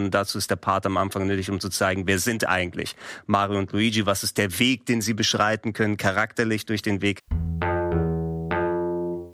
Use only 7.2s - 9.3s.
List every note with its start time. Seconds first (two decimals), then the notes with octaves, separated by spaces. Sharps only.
7.31 E2
7.61 F2
7.91 E2
8.51 F2